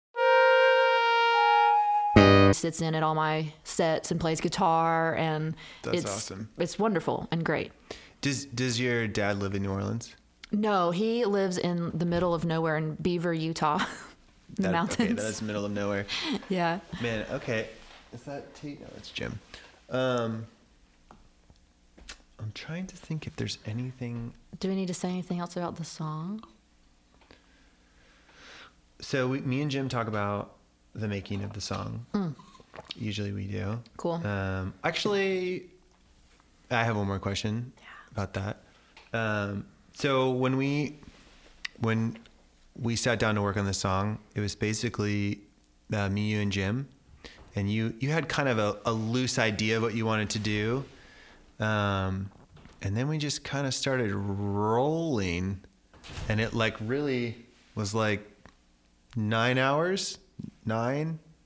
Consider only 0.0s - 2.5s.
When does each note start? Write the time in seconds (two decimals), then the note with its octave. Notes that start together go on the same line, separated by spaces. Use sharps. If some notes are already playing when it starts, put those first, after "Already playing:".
0.17 A#4 C5
1.33 G#5
2.16 G2 D#5